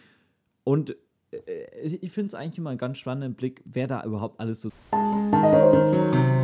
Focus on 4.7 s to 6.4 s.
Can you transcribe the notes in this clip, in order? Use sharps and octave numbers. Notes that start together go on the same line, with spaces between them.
G#3 A5
G#3
D#3 A5
D#5
D#3 C#5
C5
D#3
F#3
C3